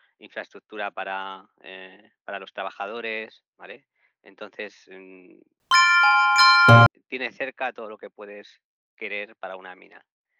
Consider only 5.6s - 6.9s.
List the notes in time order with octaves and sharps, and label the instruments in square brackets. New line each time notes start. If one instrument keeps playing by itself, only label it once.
[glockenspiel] C6 F6 A6 D7
G#5
C6 F6 A6 D7
[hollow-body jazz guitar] A#2 [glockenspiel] C6